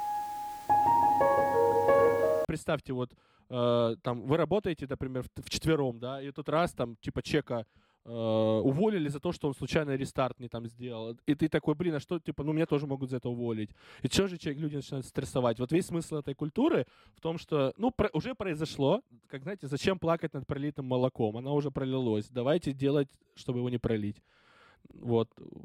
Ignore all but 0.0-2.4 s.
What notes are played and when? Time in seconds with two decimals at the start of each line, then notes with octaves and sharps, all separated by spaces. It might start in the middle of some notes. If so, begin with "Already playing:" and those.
Already playing: G#5
0.69 G#5
0.86 A#5
1.03 G#5
1.21 C#5
1.38 C#5
1.54 A#4
1.71 A#4
1.88 C#5
1.98 A#4
2.05 C#5
2.23 D#5